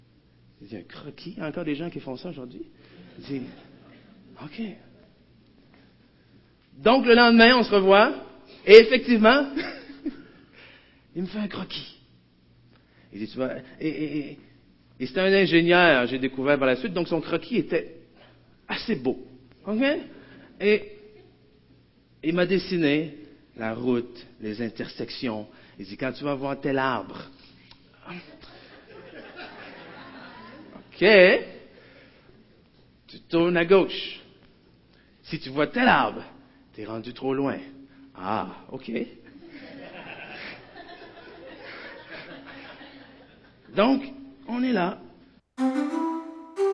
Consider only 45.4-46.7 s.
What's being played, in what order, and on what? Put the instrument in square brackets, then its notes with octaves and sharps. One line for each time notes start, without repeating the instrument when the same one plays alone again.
[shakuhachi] C4
D4
E4
G4